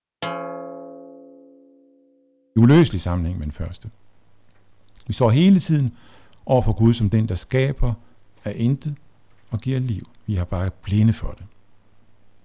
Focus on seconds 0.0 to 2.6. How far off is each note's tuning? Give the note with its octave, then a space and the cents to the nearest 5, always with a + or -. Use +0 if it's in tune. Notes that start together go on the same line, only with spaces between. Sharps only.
F3 -40 C#4 +0 G#4 +40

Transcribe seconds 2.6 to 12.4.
uløselig sammenhæng med den første. Vi står hele tiden over for Gud som den, der skaber af intet og giver liv. Vi har bare blinde for det.